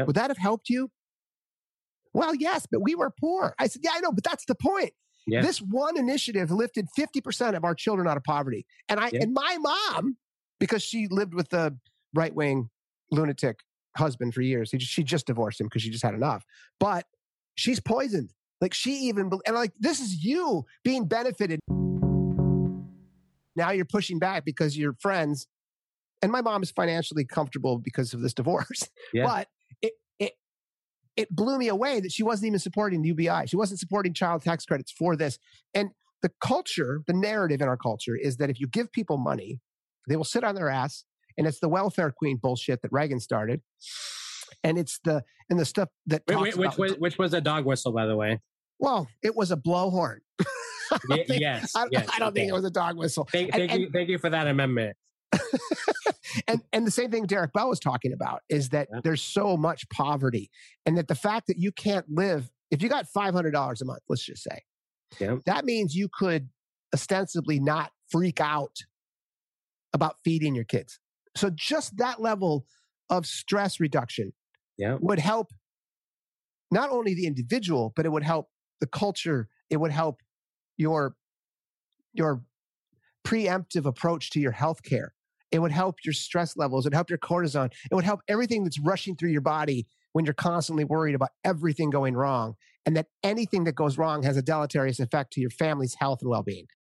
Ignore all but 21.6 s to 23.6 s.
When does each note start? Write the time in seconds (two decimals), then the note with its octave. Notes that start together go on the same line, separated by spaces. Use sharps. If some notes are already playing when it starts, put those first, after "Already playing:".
21.68 C#2 C#3 F#3
22.02 C#2 C#3 F#3
22.37 C#2 C#3 F#3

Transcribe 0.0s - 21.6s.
Would that have helped you? Well, yes, but we were poor. I said, Yeah, I know, but that's the point. Yeah. This one initiative lifted 50% of our children out of poverty. And I yeah. and my mom, because she lived with the right wing lunatic husband for years, he just, she just divorced him because she just had enough. But she's poisoned. Like she even, and like, this is you being benefited.